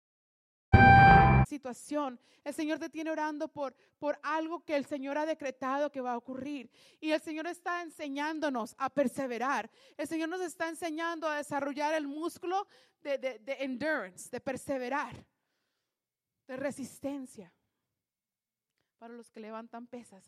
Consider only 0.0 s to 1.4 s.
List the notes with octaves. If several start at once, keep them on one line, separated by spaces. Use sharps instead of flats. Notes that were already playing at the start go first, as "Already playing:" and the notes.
F#2 B2 B3 G5
G2 D3
E1 A#1 F3
C2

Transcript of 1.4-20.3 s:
situación. El Señor te tiene orando por, por algo que el Señor ha decretado que va a ocurrir. Y el Señor está enseñándonos a perseverar. El Señor nos está enseñando a desarrollar el músculo de, de, de endurance, de perseverar, de resistencia. Para los que levantan pesas,